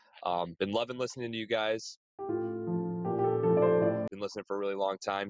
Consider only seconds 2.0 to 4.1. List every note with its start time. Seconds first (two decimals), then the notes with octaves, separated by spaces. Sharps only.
2.19 G4
2.29 A2 F4
2.67 F3
3.05 A#2 G4
3.19 G4
3.24 A4
3.43 F3 A4
3.57 D5
3.62 C5
3.81 A2 D5